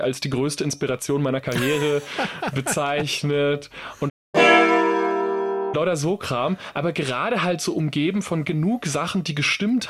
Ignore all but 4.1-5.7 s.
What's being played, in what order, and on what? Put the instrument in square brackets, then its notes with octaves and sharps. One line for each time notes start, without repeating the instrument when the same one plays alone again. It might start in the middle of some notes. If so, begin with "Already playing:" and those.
[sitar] G3 A#3 E4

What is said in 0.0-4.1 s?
als die größte Inspiration meiner Karriere bezeichnet und